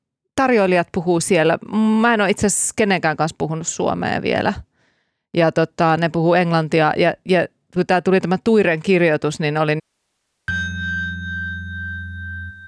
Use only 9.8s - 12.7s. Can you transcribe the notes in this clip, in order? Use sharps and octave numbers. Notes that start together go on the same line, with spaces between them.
F2 G3 G6